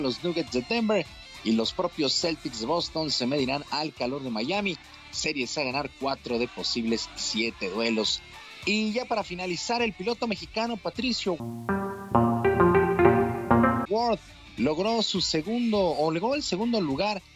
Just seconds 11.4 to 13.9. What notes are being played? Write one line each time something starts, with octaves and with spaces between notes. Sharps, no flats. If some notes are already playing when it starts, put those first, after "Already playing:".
Already playing: A#2
G3
A#2
G4
F3
G4
F4
A#2 G4
A#2 A#3
C4